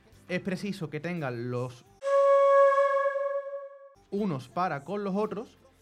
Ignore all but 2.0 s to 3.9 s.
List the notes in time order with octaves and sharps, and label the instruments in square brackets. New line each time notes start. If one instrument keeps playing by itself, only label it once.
[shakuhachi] C#5